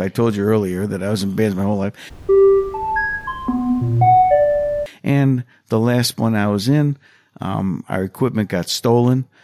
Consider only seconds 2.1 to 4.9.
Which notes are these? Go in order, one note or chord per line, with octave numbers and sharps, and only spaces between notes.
G4
A5
G#6
C6
B3
A#2
F#5
D5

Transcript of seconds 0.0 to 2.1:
I told you earlier that I was in bands my whole life.